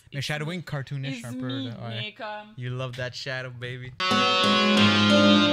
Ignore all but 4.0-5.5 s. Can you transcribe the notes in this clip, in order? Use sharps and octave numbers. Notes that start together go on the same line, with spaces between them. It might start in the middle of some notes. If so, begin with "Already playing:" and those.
Already playing: F#3
B3
G#3
G#2 F3
D4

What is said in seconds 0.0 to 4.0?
Mais shadowing cartoonish un peu, là. Ouais. mais comme... You love that shadow, baby.